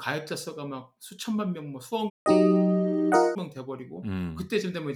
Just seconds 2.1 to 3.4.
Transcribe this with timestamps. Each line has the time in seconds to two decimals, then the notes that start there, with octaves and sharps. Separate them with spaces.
2.26 F#3 D#4 G4 D#5
3.12 F4 A#4 D#5 F#5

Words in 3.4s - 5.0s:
명돼 버리고 음. 그때쯤 되면